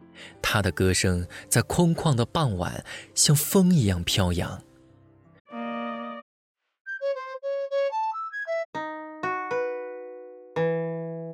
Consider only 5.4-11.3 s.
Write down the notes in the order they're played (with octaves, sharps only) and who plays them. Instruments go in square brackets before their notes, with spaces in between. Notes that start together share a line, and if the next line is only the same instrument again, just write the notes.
[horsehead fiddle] A#3 [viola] D5 D#5
[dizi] G6
C#5
C5
C#5
C#5
A5
E6
G#6
E5
[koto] D#4
F#4
B4
E3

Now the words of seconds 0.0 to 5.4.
他的歌声在空旷的傍晚，像风一样飘扬。